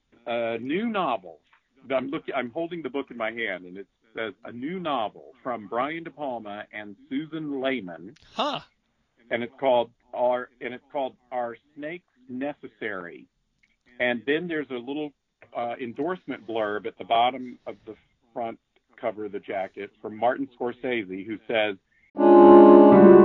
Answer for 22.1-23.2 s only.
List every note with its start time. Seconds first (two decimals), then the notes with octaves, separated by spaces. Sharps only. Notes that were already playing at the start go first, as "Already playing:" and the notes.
22.17 G#3 C#4 D4 F4
22.92 G3 G#3 F4 F#4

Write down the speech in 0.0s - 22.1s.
a new novel. I'm looking. I'm holding the book in my hand, and it says a new novel from Brian De Palma and Susan Lehman. Huh. And it's called are and it's called Are Snakes Necessary? And then there's a little uh, endorsement blurb at the bottom of the front cover of the jacket from Martin Scorsese, who says,